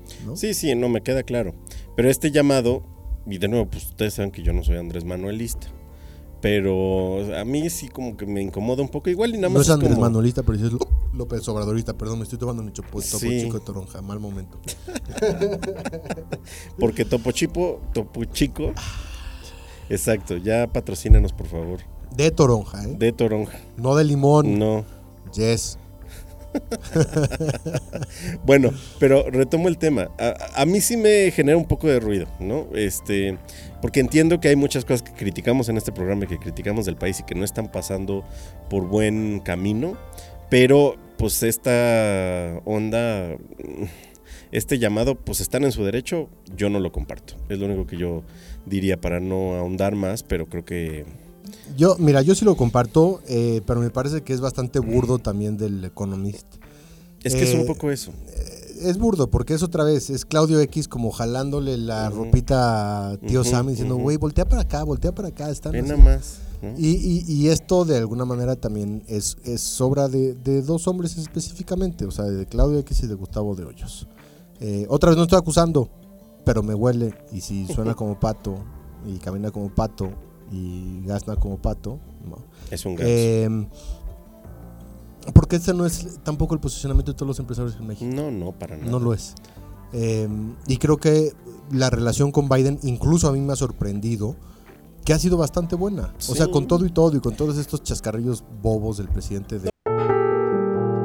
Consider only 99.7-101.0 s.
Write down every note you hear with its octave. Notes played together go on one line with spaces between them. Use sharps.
A#2 A4
G#4
A#2 G4 A4
A#3
G3
A#2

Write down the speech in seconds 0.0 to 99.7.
¿no? Sí, sí, no me queda claro. Pero este llamado, y de nuevo, pues ustedes saben que yo no soy Andrés Manuelista. Pero a mí sí como que me incomoda un poco. Igual y nada más. no es Andrés como- pero es Ló- López Obradorista. Perdón, me estoy tomando mi chopo, topo Sí. chico de toronja. Mal momento. Porque Topo Chipo, Topo Chico. Exacto, ya patrocínanos por favor. De toronja, ¿eh? De Toronja. No de limón. No. Yes. Bueno, pero retomo el tema. A, mí sí me genera un poco de ruido, ¿no? Este, porque entiendo que hay muchas cosas que criticamos en este programa y que criticamos del país y que no están pasando por buen camino, pero pues esta onda, este llamado, pues están en su derecho, yo no lo comparto. Es lo único que yo diría para no ahondar más, pero creo que... Yo, mira, yo sí lo comparto, eh, pero me parece que es bastante burdo también del Economist. Es que es un Eh, poco eso. Es burdo, porque es otra vez, es Claudio X como jalándole la ropita a tío Ujú, Sam y diciendo, güey, voltea para acá, voltea para acá, están Ve así". nada más. Y, y- y esto de alguna manera también es, es obra de, de dos hombres específicamente, o sea, de Claudio X y de Gustavo de Hoyos. Eh, otra vez no estoy acusando, pero me huele, y si suena como pato y camina como pato y gazna como pato. ¿no? Es un. Eh, porque ese no es tampoco el posicionamiento de todos los empresarios en México. no, no, para nada. No lo es. Eh, y creo que la relación con Biden, incluso a mí me ha sorprendido, que ha sido bastante buena. O sea, con todo y todo, y con todos estos chascarrillos bobos del presidente de